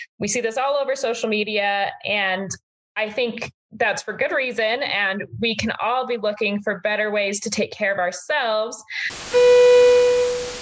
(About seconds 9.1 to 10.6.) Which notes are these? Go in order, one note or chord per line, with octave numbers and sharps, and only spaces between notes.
B4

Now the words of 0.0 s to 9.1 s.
we see this all over social media. And I think that's for good reason. And we can all be looking for better ways to take care of ourselves.